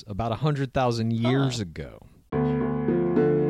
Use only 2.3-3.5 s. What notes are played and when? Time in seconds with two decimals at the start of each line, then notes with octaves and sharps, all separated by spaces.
2.32 D2 B3
2.60 D2
2.88 F3
3.16 D3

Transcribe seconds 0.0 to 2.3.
about 100,000 years ago.